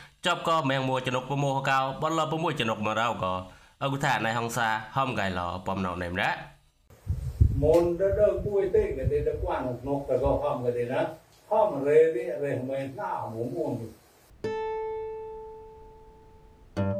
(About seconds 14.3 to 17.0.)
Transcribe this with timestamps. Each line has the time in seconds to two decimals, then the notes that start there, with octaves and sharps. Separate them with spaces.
14.44 A4
16.77 G2